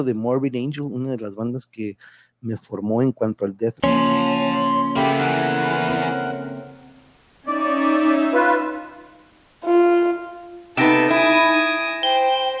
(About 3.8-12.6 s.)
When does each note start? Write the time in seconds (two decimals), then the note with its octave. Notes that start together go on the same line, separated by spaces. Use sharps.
3.84 C#3 F3 A#3 C#4 A5 C6
4.96 C#3 A#3 B3 G4 A4 E5 B5
5.19 E2 E3 A#4 F#5
5.89 C4
7.47 C#4 D#4 D5 E5
8.33 F4 B4
9.65 F4
10.77 C3 B3 D#4 A4 A#6 D7 E7
11.11 E4 G#5 D#6
12.03 C5 G5 G7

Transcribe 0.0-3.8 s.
de Morbid Angel, una de las bandas que me formó en cuanto al death